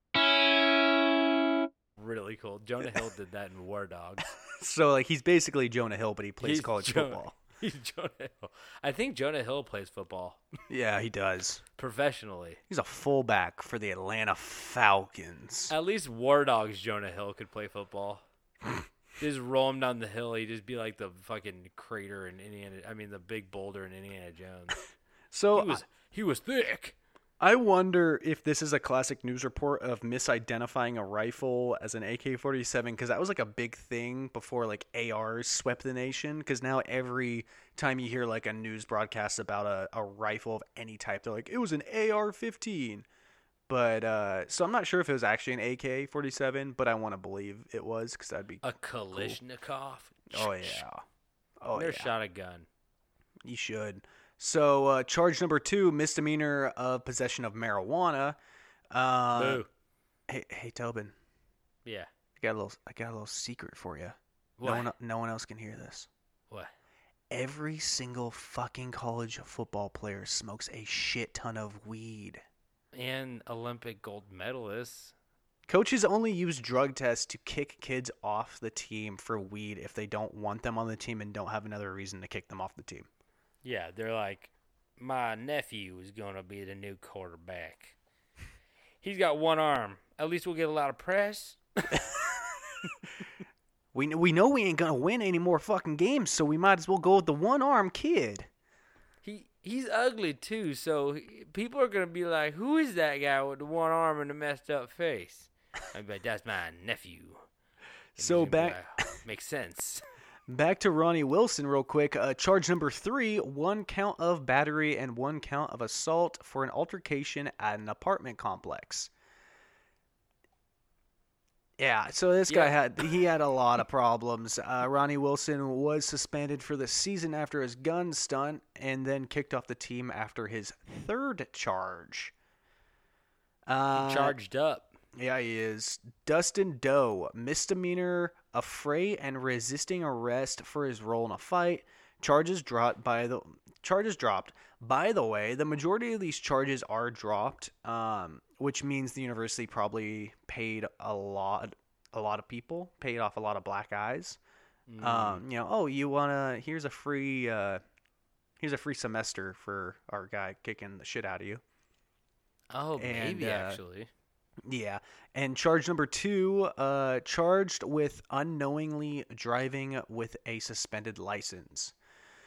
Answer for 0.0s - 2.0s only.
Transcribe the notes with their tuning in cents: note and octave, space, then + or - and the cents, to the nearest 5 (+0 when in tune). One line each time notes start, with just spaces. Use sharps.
C#4 +0 E4 +0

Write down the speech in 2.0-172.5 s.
Really cool. Jonah Hill did that in War Dogs. So, like, he's basically Jonah Hill, but he plays He's college football. He's Jonah Hill. I think Jonah Hill plays football Yeah, he does. professionally. He's a fullback for the Atlanta Falcons. At least War Dogs Jonah Hill could play football. just roll him down the hill. He'd just be like the fucking crater in Indiana. I mean, the big boulder in Indiana Jones. So, He was he was thick. I wonder if this is a classic news report of misidentifying a rifle as an AK 47 because that was like a big thing before like ARs swept the nation. Because now every time you hear like a news broadcast about a, a rifle of any type, they're like, it was an AR 15. But uh, so I'm not sure if it was actually an AK 47, but I want to believe it was because that'd be. A Kalashnikov. Oh, yeah. Oh, Never yeah. shot a gun. You should. So, uh, charge number two, misdemeanor of possession of marijuana. Uh, Boo. hey, hey, Tobin, Yeah. I got a little, I got a little secret for you. No What? one, no one else can hear this. What? Every single fucking college football player smokes a shit ton of weed. And Olympic gold medalists. Coaches only use drug tests to kick kids off the team for weed if they don't want them on the team and don't have another reason to kick them off the team. Yeah, they're like, my nephew is going to be the new quarterback. He's got one arm. At least we'll get a lot of press. We we know we ain't gonna win any more fucking games, so we might as well go with the one arm kid. He he's ugly too, so he- people are gonna be like, "Who is that guy with the one arm and the messed up face?" I'd be like, "That's my nephew." And So he's gonna be back- like, oh, makes sense. Back to Ronnie Wilson, real quick. Uh, charge number three: one count of battery and one count of assault for an altercation at an apartment complex. Yeah, so this guy had he had a lot of problems. Uh, Ronnie Wilson was suspended for the season after his gun stunt, and then kicked off the team after his third charge. Uh, Charged up. Yeah, he is. Dustin Doe, misdemeanor, affray and resisting arrest for his role in a fight. Charges dropped by the charges dropped. By the way, the majority of these charges are dropped, um, which means the university probably paid a lot, a lot of people, paid off a lot of black eyes. Um, you know, oh, you wanna? Here's a free, uh, here's a free semester for our guy kicking the shit out of you. Oh, and, maybe uh, actually. Yeah. And charge number two, uh, charged with unknowingly driving with a suspended license.